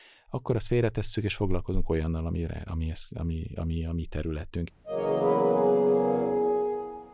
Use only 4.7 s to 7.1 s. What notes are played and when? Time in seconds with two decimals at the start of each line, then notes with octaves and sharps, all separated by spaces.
4.87 E2 C#3 F#3 A#3 D#5
4.96 C#5
5.04 D#5
5.21 B4
5.53 G#4